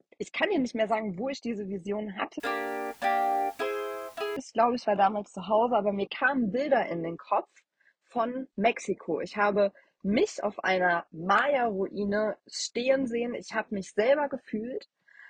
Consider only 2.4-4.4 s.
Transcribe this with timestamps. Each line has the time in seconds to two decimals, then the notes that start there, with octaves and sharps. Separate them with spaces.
2.43 A#3 D4 G4
3.02 A#3 D4 G4
3.59 E4 G#4 C5
4.17 E4 G#4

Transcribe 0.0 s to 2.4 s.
Ich kann dir nicht mehr sagen, wo ich diese Vision hatte.